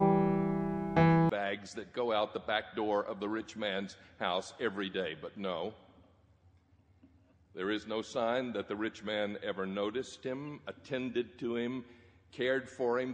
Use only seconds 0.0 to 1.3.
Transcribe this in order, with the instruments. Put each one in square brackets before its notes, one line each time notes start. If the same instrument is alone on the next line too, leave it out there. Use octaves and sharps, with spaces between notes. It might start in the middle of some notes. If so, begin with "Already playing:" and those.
Already playing: [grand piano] E3 [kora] G3
[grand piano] E3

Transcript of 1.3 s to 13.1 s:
bags that go out the back door of the rich man's house every day, but no. There is no sign that the rich man ever noticed him, attended to him, cared for him.